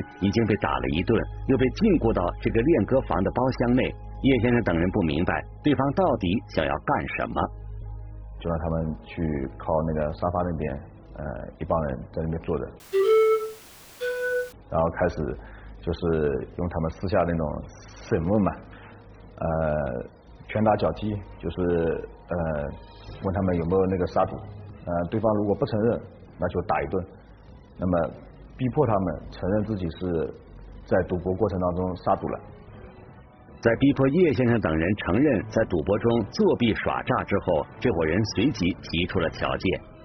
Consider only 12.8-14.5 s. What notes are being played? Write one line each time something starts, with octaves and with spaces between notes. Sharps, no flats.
G4
A4
B4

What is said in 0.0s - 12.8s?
已经被打了一顿，又被禁锢到这个练歌房的包厢内。叶先生等人不明白对方到底想要干什么，就让他们去靠那个沙发那边，呃，一帮人在那边坐着，